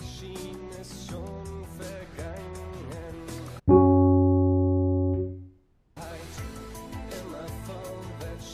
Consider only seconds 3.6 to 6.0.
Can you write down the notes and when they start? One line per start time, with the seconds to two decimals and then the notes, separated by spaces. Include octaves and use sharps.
3.68 F#2 C#4 F#4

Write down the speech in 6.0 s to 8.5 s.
Immer vorwärts,